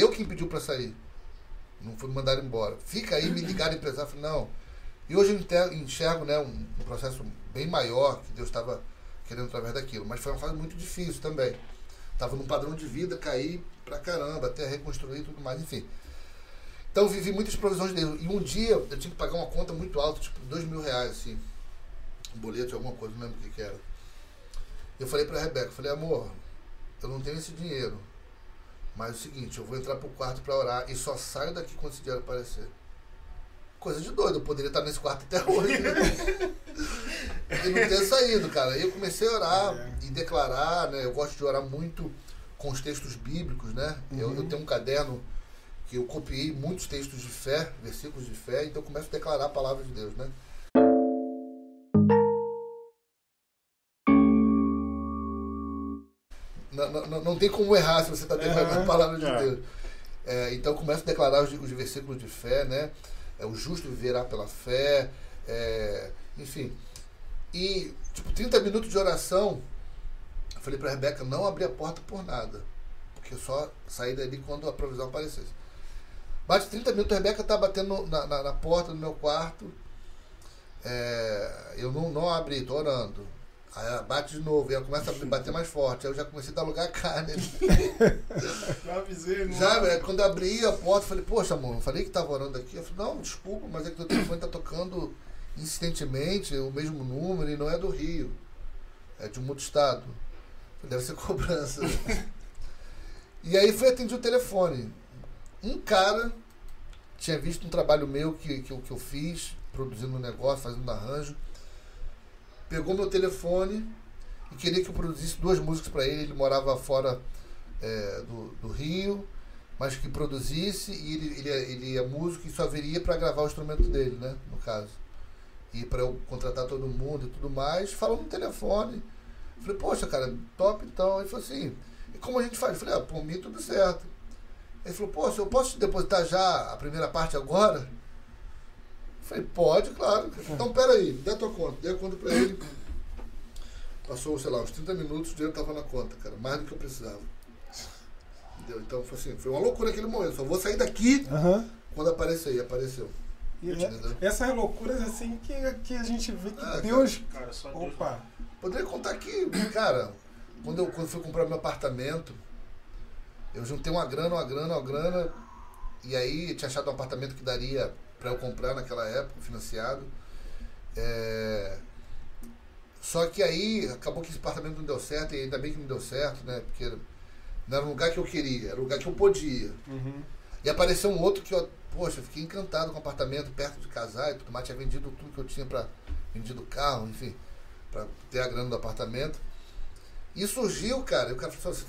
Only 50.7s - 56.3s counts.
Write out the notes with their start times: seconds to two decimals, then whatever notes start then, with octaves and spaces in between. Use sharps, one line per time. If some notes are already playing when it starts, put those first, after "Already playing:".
50.75 C4 E4 A4 C#5 D5 F5
51.94 G#2 D#3 G#3
52.10 A#4 A5 A#5
54.07 D2 A3 C#4 G4 C#6 D6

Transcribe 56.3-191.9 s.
Não, não, não tem como errar se você está declarando uhum. a palavra de é. Deus. É, então eu começo a declarar os, os versículos de fé, né? É, o justo viverá pela fé, é, enfim. E, tipo, 30 minutos de oração, eu falei para Rebeca não abrir a porta por nada. Porque eu só saí dali quando a provisão aparecesse. Bate 30 minutos, a Rebeca tá batendo na, na, na porta do meu quarto. É, eu não, não abri, tô orando. Aí ela bate de novo, e ela começa a bater mais forte. Aí eu já comecei a dar lugar a carne. já avisei, não. Já, quando eu abri a porta, eu falei, poxa, amor, eu falei que tava orando aqui. Eu falei, não, desculpa, mas é que o telefone tá tocando insistentemente o mesmo número e não é do Rio. É de um outro estado. Deve ser cobrança. e aí foi atendido o telefone. Um cara tinha visto um trabalho meu que, que, que eu fiz, produzindo um negócio, fazendo um arranjo pegou meu telefone e queria que eu produzisse duas músicas para ele. Ele morava fora é, do, do, Rio, mas que produzisse e ele, ele, ele é músico e só viria para gravar o instrumento dele, né? No caso. E para eu contratar todo mundo e tudo mais, falou no telefone. Falei, poxa, cara, top então. Ele falou assim, e como a gente faz? Eu falei, ah, por mim tudo certo. Ele falou, poxa, eu posso depositar já a primeira parte agora? Falei, pode, claro. Então, peraí, dê a tua conta. Dei a conta pra ele. Passou, sei lá, uns 30 minutos, o dinheiro tava na conta, cara. Mais do que eu precisava. Entendeu? Então, foi assim, foi uma loucura aquele momento. Só vou sair daqui uhum. quando aparecer. E apareceu. É, essas loucuras assim que, que a gente vê que ah, Deus. Cara, só Deus. Opa! Poderia contar que, cara, quando eu quando fui comprar meu apartamento, eu juntei uma grana, uma grana, uma grana, e aí tinha achado um apartamento que daria para eu comprar naquela época, financiado. É... Só que aí acabou que esse apartamento não deu certo, e ainda bem que não deu certo, né? Porque não era o lugar que eu queria, era o lugar que eu podia. Uhum. E apareceu um outro que eu, poxa, eu fiquei encantado com o apartamento perto de casar e tudo mais. Tinha vendido tudo que eu tinha para vendido carro, enfim, para ter a grana do apartamento. E surgiu, cara, eu quero assim,